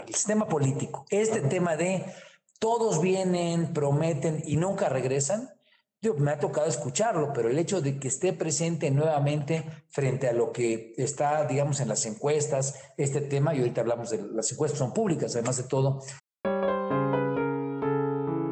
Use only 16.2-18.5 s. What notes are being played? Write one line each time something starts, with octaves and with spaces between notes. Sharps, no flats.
G3 C#5
C#5
C5
C#3 C5
B4
C#3 A#4
C#3 A4
E3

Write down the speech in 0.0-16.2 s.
El sistema político, este tema de todos vienen, prometen y nunca regresan, me ha tocado escucharlo, pero el hecho de que esté presente nuevamente frente a lo que está, digamos, en las encuestas, este tema, y ahorita hablamos de las encuestas son públicas, además de todo,